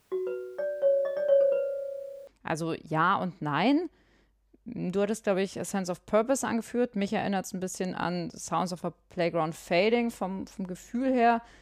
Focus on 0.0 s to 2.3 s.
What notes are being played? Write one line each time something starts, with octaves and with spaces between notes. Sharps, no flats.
F#4
B4
D5
C#5
D#5
D5
C#5
C5
B4